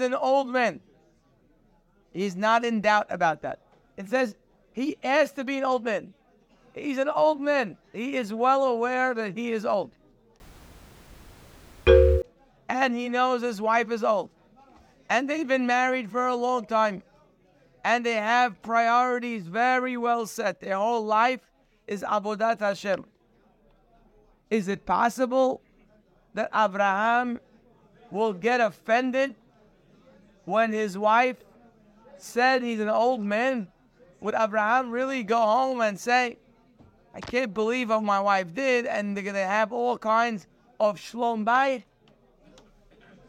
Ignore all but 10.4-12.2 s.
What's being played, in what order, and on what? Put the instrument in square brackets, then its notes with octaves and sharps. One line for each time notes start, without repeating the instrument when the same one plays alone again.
[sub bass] D2 [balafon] F#4 A#4 C5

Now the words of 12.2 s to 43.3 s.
And he knows his wife is old. And they've been married for a long time. And they have priorities very well set. Their whole life is Avodat Hashem. Is it possible that Abraham will get offended when his wife said he's an old man? Would Abraham really go home and say, I can't believe what my wife did, and they're going to have all kinds of shlom bayit?